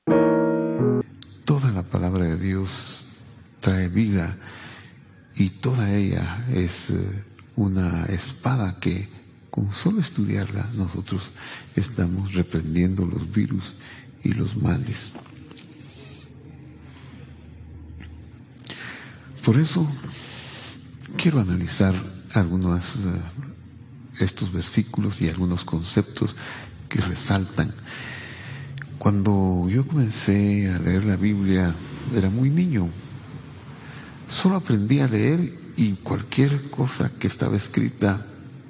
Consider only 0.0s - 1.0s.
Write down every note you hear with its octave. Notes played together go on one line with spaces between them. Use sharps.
E3 A#3 D#4 A#4 C#5
B2 G#3